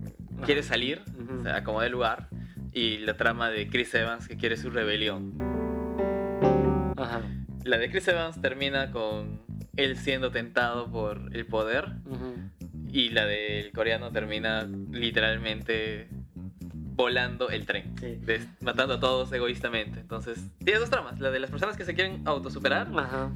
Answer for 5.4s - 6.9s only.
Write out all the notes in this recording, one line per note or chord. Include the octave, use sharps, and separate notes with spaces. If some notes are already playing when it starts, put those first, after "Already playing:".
Already playing: D2 C3 F#3 G3 B3
A3
G3
D2 D3 F#3 G3 C4 G4
F#3